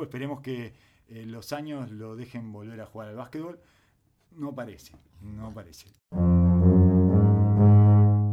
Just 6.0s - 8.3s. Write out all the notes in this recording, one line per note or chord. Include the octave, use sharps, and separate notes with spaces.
F2
F#2
G#2
G#2